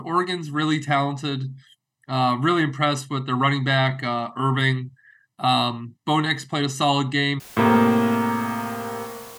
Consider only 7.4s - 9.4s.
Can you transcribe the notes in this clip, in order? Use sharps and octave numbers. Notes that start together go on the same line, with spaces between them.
A2 C3 A#3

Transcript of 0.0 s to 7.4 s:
Oregon's really talented, uh, really impressed with their running back, uh, Irving. Um, Bo Nix played a solid game.